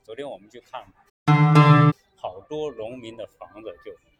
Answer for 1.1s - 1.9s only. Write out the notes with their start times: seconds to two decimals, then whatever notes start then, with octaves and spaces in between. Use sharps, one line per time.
1.28 D3 D#3
1.55 D3
1.68 C3